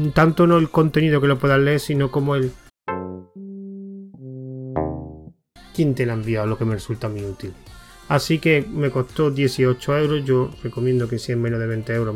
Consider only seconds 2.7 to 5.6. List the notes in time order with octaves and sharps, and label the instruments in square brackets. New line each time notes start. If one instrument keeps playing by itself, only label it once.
[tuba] F#2 [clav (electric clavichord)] A4 C5
[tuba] G3
C3
[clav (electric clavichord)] D#2